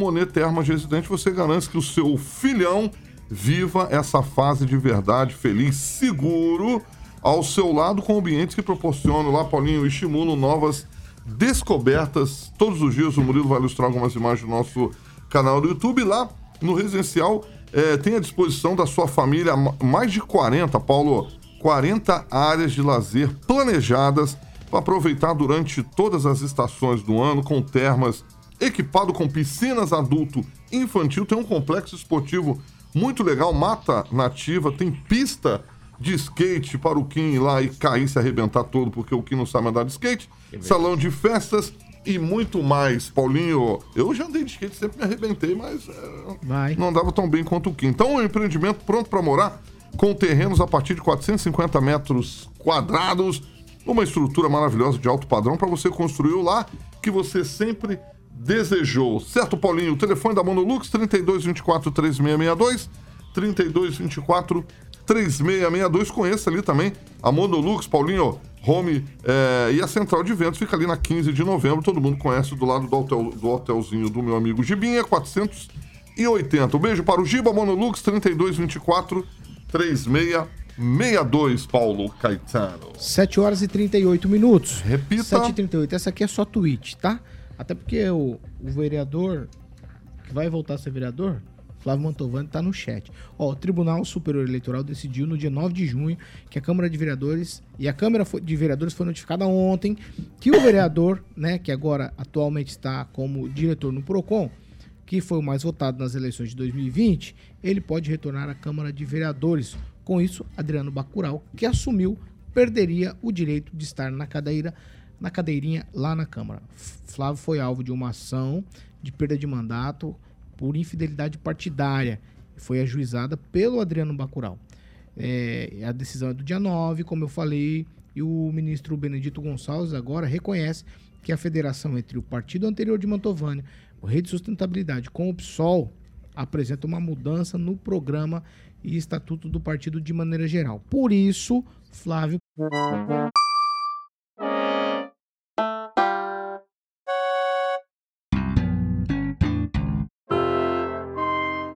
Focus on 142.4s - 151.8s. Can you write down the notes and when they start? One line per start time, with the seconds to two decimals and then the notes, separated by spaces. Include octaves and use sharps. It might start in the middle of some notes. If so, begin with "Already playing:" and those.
142.57 D#3
142.71 D3 B5
142.90 G#2
143.07 D3 A#3
143.36 D6
144.41 G#3 A#3 C4 C#4 D5 D#5
145.58 A3
145.97 G3 F4 G4
147.08 C#5 F#5
148.32 C2 F#2
148.56 A#1 F#2 F3 B3
149.09 G1 C#4
149.41 E2 A2 C4 D4
149.74 G#1 C#2
150.30 F1 C3 A3 F4 C5 E5 E6
151.17 D#4 C6